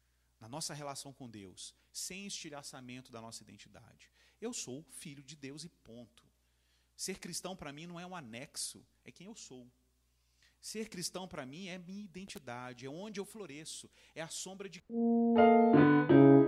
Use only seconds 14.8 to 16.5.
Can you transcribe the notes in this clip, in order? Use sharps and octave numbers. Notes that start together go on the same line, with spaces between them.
A#3
A4 D#5 F5
D3 B3
C#3 D#4 E4